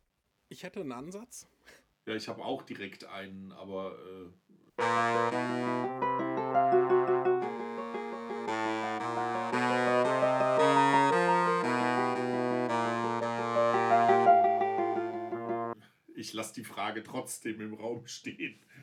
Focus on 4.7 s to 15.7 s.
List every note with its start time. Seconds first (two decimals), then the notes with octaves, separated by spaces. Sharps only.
4.78 A#2 B4
4.96 F5
5.14 B4
5.31 B2 E4
5.49 E4
5.66 E4
5.84 C3 G4
6.02 B4
6.19 E4
6.37 A4
6.54 F5
6.72 F#4
6.90 F#4
7.07 F#4
7.25 F#4
7.42 A#2 G#4
7.59 G#4
7.78 C#5
7.94 G#4
8.12 C#5
8.30 G#4
8.47 A2 A4
8.65 E4
8.83 F#5
8.99 A#2 E4
9.17 F#5
9.35 C#5
9.52 B2 A4
9.70 C5
9.87 D#5
10.05 C3 A4
10.22 D#5
10.40 D#5
10.57 C#3 A#4
10.76 A#5
10.93 A#5
11.10 F3 A#4
11.28 A#5
11.46 A#4
11.62 B2 E4
11.80 E4
11.97 G4
12.15 B2 E4
12.33 E4
12.51 E4
12.68 A#2 D5
12.85 A4
13.04 A4
13.21 A#2 D5
13.38 A4
13.55 D5
13.74 G4
13.90 F5
14.09 G4
14.26 A2 F5
14.44 G4
14.61 G4
14.78 F4
14.96 F4
15.13 F4
15.31 A#2 F4
15.49 F4